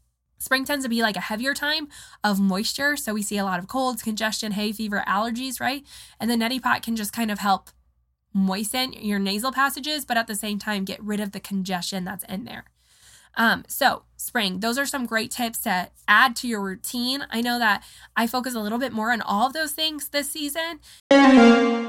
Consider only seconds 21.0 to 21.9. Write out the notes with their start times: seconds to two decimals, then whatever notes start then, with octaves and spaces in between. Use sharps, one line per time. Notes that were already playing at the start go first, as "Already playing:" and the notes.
21.11 C#4
21.25 C4
21.37 A#3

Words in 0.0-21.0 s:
Spring tends to be like a heavier time of moisture. So we see a lot of colds, congestion, hay fever, allergies, right? And the neti pot can just kind of help moisten your nasal passages, but at the same time, get rid of the congestion that's in there. Um, so, spring, those are some great tips to add to your routine. I know that I focus a little bit more on all of those things this season,